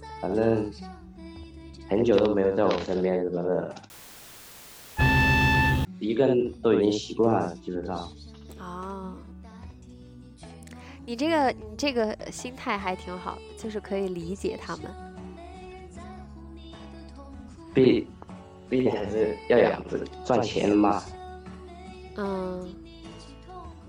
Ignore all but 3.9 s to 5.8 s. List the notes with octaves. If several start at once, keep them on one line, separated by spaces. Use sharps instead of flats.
E1 C#2 C3 A5